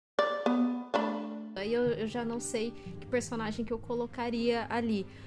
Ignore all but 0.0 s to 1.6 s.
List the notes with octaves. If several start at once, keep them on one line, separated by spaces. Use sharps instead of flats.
D5
B3
A3 D4 B5